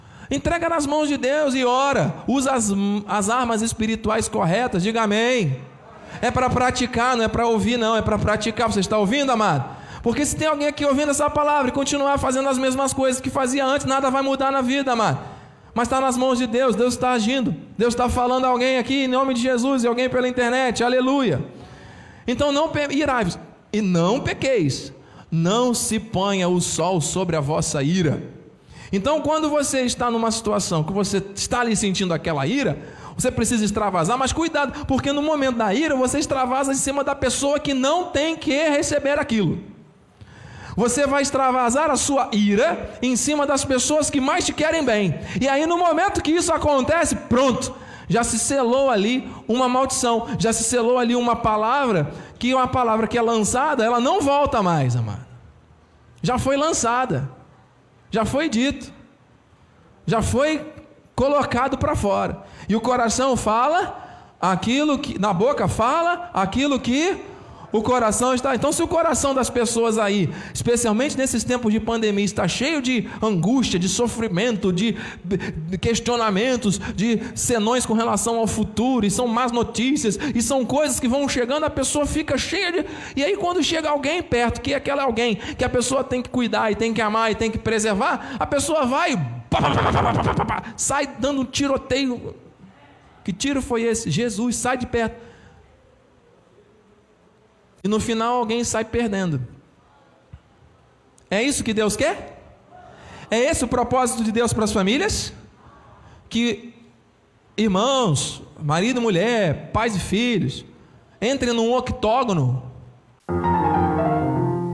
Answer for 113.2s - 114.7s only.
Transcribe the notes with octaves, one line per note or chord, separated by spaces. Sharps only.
F2
F2 A#5
A5
D#3 G#5
F2 G5
D#3
E5
D#3 F5
C3
F3